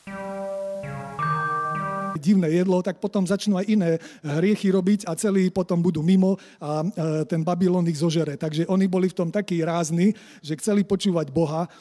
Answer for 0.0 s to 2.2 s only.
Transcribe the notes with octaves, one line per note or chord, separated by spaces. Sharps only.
G3
C#3
D#3 D6 G6
G3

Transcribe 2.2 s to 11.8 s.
divné jedlo, tak potom začnú aj iné hriechy robiť a celý potom budú mimo a ten Babylon ich zožere. Takže oni boli v tom takí rázni, že chceli počúvať Boha